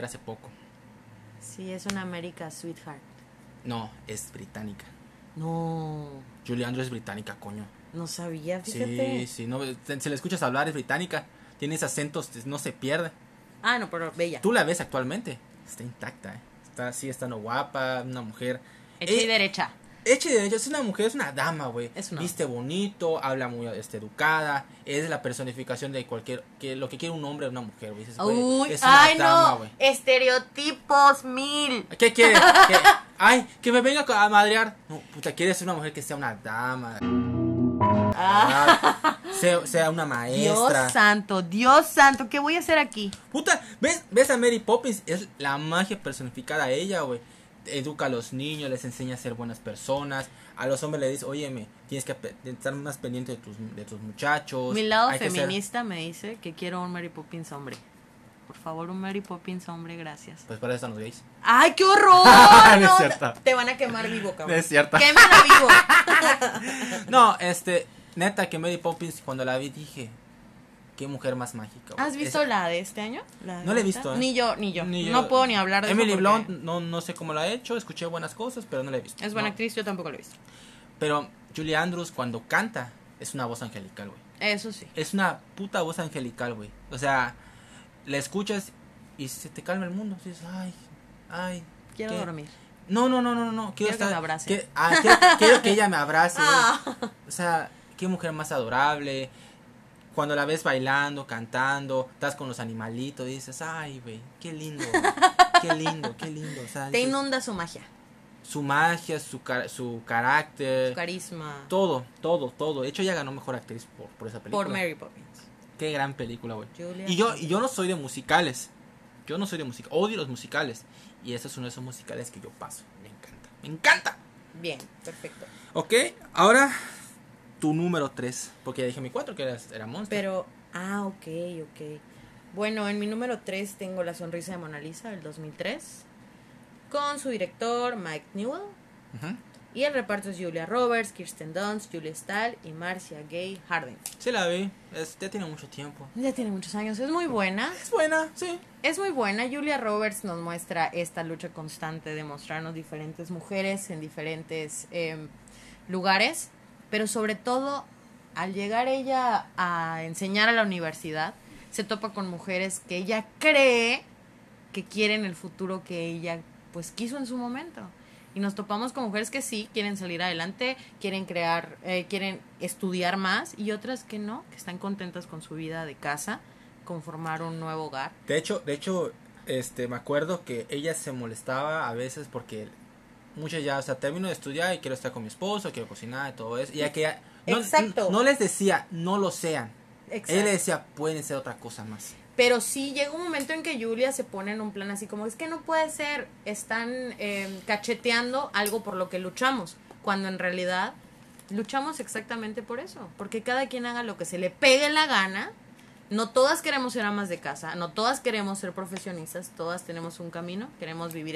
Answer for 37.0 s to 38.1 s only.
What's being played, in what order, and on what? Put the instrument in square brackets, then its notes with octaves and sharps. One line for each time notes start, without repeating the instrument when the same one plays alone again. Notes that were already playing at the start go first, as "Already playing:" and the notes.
Already playing: [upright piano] F#2 B2 D6
B2
E4
B2
G#2 B5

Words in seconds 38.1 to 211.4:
Ah. sea una maestra. Dios santo, Dios santo, ¿qué voy a hacer aquí? Puta, ¿ves, ¿ves a Mary Poppins? Es la magia personificada a ella, güey. Educa a los niños, les enseña a ser buenas personas. A los hombres le dice, óyeme, tienes que estar más pendiente de tus, de tus muchachos. Mi lado hay que ser-". feminista me dice que quiero un Mary Poppins hombre. Por favor, un Mary Poppins hombre, gracias. Pues para eso están los gays. ¡Ay, qué horror! No es No, cierto. Te van a quemar vivo, cabrón. Es cierto. Quémala vivo. No, este, neta que Mary Poppins cuando la vi dije, qué mujer más mágica. ¿Has visto la de este año? ¿La No la he visto, esta? ¿eh? Ni yo, ni yo. Ni yo- No puedo ni hablar de Emily eso porque Blunt, no, no sé cómo la ha hecho, escuché buenas cosas, pero no la he visto. Es buena No. actriz, yo tampoco la he visto. Pero Julie Andrews cuando canta es una voz angelical, güey. Eso sí. Es una puta voz angelical, güey. O sea, la escuchas y se te calma el mundo. Dices, ay, ay. Quiero ¿qué? dormir. No, no, no, no, no. Quiero, Quiero que estar, me abrace. que- ah, quiero, quiero que ella me abrace, güey. Ah. O sea, qué mujer más adorable. Cuando la ves bailando, cantando, estás con los animalitos, dices, ay, güey, qué lindo, qué lindo, qué lindo. O sea, Te inunda su magia, su magia, su, car- su carácter, su carisma. todo, todo, todo. De hecho, ella ganó mejor actriz por, por esa película. Por Mary Poppins. Qué gran película, güey. Y yo, y yo no soy de musicales. Yo no soy de música. Odio los musicales. Y ese es uno de esos musicales que yo paso. Me encanta. Me encanta. Bien, perfecto. Ok, ahora tu número 3. Porque ya dije mi 4 que era, era Monster. Pero, ah, ok, ok. Bueno, en mi número 3 tengo La sonrisa de Mona Lisa del 2003. Con su director Mike Newell. Ujú. Y el reparto es Julia Roberts, Kirsten Dunst, Julia Stahl y Marcia Gay Harden. Sí la vi. Es- ya tiene mucho tiempo. Ya tiene muchos años, es muy buena. Es buena, sí. Es muy buena. Julia Roberts nos muestra esta lucha constante de mostrarnos diferentes mujeres en diferentes em, lugares, pero sobre todo al llegar ella a enseñar a la universidad, se topa con mujeres que ella cree que quieren el futuro que ella pues quiso en su momento. Y nos topamos con mujeres que sí quieren salir adelante, quieren crear, eh, quieren estudiar más y otras que no, que están contentas con su vida de casa, con formar un nuevo hogar. De hecho, de hecho, este, me acuerdo que ella se molestaba a veces porque muchas ya, o sea, termino de estudiar y quiero estar con mi esposo, quiero cocinar y todo eso. Y ya que ya, no, Exacto. no les decía, no lo sean. Exacto. Él decía, pueden ser otra cosa más. Pero sí llega un momento en que Julia se pone en un plan así como, es que no puede ser, están eh, cacheteando algo por lo que luchamos, cuando en realidad luchamos exactamente por eso, porque cada quien haga lo que se le pegue la gana, no todas queremos ser amas de casa, no todas queremos ser profesionistas, todas tenemos un camino, queremos vivir